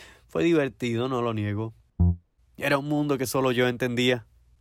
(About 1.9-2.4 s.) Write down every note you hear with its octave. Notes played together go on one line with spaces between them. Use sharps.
F2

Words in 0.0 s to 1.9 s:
Fue divertido, no lo niego.